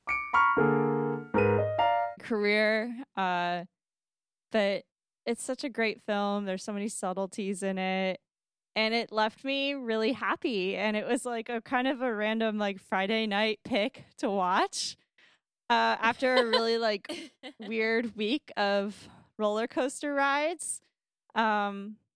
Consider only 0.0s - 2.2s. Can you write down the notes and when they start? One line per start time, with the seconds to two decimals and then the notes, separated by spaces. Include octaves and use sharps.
0.07 D6 C#7 D7
0.33 A#5 B5 C#6 F6
0.57 D3 A#3 G#4 A4
1.34 G#2 A#4 B4 D#7
1.58 D#5
1.78 D5 F5 A#5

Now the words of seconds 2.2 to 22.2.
career. Uh, but it's such a great film. There's so many subtleties in it. And it left me really happy. And it was like a kind of a random, like Friday night pick to watch uh, after a really like weird week of roller coaster rides. Um,